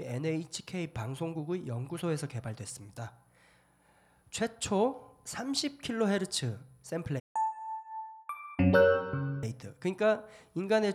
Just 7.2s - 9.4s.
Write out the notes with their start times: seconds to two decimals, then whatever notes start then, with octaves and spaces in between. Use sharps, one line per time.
7.36 A5
8.29 D6
8.59 F#2 F#3 C4 C#4
8.73 G4 A#4 C#5 E6 F#6 G6
9.13 C#3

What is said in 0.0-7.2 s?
NHK 방송국의 연구소에서 개발됐습니다. 최초 30kHz sample